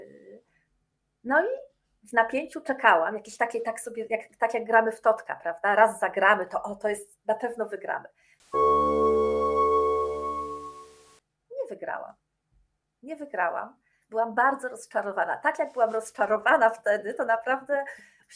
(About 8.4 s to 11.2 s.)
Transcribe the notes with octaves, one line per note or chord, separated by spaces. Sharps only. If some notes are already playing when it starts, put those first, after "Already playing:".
D2 C#6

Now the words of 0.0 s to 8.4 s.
Y, no i w napięciu czekałam, jakieś takie, tak sobie, jak, tak jak gramy w totka, prawda? Raz zagramy, to o, to jest, na pewno wygramy.